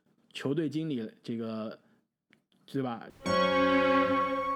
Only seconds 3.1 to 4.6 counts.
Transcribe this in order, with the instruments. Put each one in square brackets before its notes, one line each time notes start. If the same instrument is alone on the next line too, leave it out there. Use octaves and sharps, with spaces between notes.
[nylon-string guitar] F#2 [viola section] C#4 [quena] C5 [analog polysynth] C#6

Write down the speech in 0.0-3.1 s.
球队经理这个对吧？